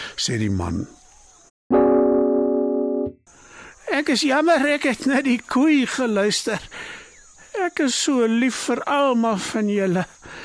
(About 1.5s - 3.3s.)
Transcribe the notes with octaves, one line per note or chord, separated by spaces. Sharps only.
B3 C#4 F#4 G#4 D5